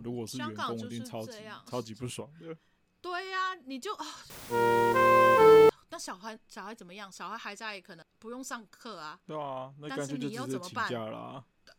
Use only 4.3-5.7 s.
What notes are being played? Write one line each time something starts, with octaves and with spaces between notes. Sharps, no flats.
A#2 G3 A#4
C5
G2 D#3 A4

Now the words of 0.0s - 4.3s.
如果是员工，一定超级超级不爽的。对呀、啊，你就啊、哦，